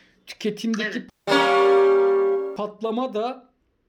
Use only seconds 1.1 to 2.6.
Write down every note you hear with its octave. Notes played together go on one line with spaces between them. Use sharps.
G3 A#3 C#4